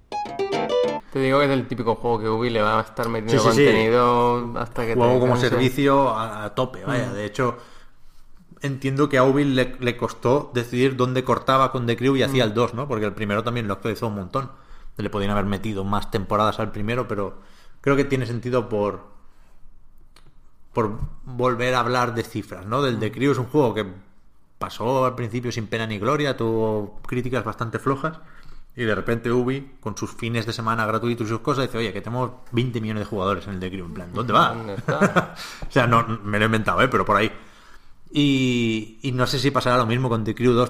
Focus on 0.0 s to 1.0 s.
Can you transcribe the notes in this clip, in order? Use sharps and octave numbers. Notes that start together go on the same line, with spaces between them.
G#5
A#2 C#3
G4
B2 D#3 A3 A#3 C4 G4
B4 D5
D2 D4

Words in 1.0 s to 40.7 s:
Te digo que es el típico juego que Ubi le va a estar metiendo Sí, sí, sí. contenido hasta que juego te como servicio a, a tope, vaya. Mm. De hecho, entiendo que a Ubi le, le costó decidir dónde cortaba con The Crew y hacía Mm. el 2, ¿no? Porque el primero también lo actualizó un montón. Le podían haber metido más temporadas al primero, pero creo que tiene sentido por por volver a hablar de cifras, ¿no? Del The Crew es un juego que pasó al principio sin pena ni gloria, tuvo críticas bastante flojas y de repente Ubi, con sus fines de semana gratuitos y sus cosas, dice, oye, que tenemos 20 millones de jugadores en el The Crew, en plan, ¿dónde va? ¿Dónde o sea, no, me lo he inventado, ¿eh? Pero por ahí. Y, y no sé si pasará lo mismo con The Crew 2.